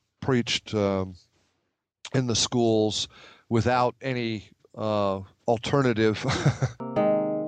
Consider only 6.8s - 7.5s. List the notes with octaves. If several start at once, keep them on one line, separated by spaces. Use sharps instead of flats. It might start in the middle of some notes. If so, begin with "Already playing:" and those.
Already playing: C3 A#3
D#3 G#3